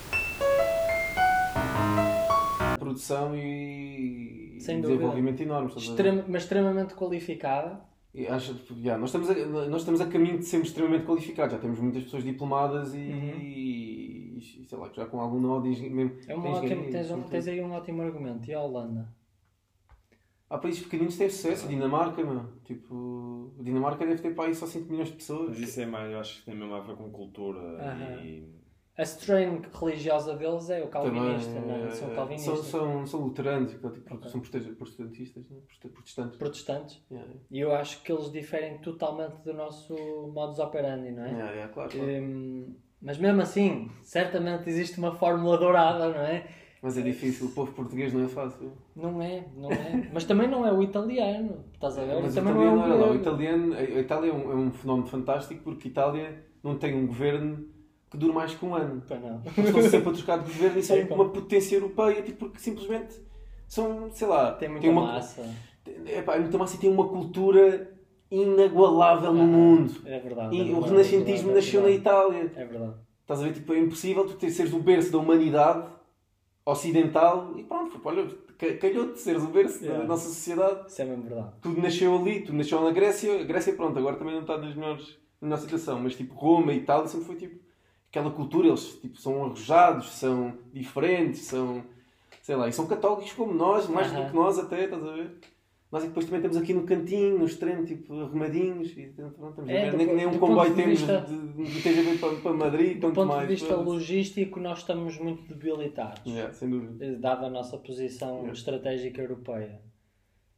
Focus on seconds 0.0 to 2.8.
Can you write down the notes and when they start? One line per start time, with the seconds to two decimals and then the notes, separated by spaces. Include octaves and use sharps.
0.13 E7
0.41 C#5
0.58 E5
0.89 C7
1.17 F#5
1.56 C2
1.75 G#2
1.97 E5
2.30 C#6
2.60 B1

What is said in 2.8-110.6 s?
produção e, Sem e dúvida. desenvolvimento enorme. Extrema- mas extremamente qualificada. Acho, já, nós, estamos a, nós estamos a caminho de sermos extremamente qualificados. Já temos muitas pessoas diplomadas e, e, sei lá, já com algum nó mesmo. É uma ótima, engenharia, tens, tens aí um ótimo argumento. E a Holanda? Há países pequeninos que têm sucesso. A Dinamarca, meu. Tipo, a Dinamarca deve ter para aí só 5 milhões de pessoas. Mas isso é mais, eu acho que tem mesmo a ver com cultura e. A strain religiosa deles é o calvinista, Também, não é? São eh, calvinistas. São, são, são luteranos, então, tipo, Ok. são prote- protestantistas, né? Prote- protestantes. Protestantes. Yeah, E eu acho que eles diferem totalmente do nosso modus operandi, não é? yeah, yeah, claro, claro. Hum, mas mesmo assim, certamente existe uma fórmula dourada, não é? Mas é difícil, o povo português não é fácil. Não é, não é. Mas também não é o italiano, estás a ver? Mas o também italiano, não é olha lá, o italiano, a Itália é um, é um fenómeno fantástico porque a Itália não tem um governo que dure mais que um ano. Pá, não. Estão sempre a trocar de governo e são É uma potência europeia, tipo, porque simplesmente são, sei lá, Tem muita têm uma, massa. Epá, é muita massa e tem uma cultura inagualável no Ah, mundo. É verdade. E é o renascentismo é nasceu na. Itália. É verdade. Estás a ver? Tipo, é impossível tu seres o berço da humanidade ocidental e pronto, foi, olha, ca- calhou-te seres o berço Yeah. da nossa sociedade. Isso é mesmo verdade. Tudo nasceu ali, tudo nasceu na Grécia. A Grécia, pronto, agora também não está nas melhores, na melhor situação, mas tipo, Roma e Itália sempre foi tipo aquela cultura, eles tipo, são arrojados, são diferentes, são sei lá, e são católicos como nós, mais Aham. do que nós até, estás a ver? Que depois também estamos aqui no cantinho, no extremo, tipo, arrumadinhos, e pronto, estamos É, do nem, nem um do comboio de temos de, de, de TGV para, para Madrid, Do ponto mais. de vista foda-se. logístico, nós estamos muito debilitados. Yeah, sem dúvida. eh, dada a nossa posição Yeah. estratégica europeia.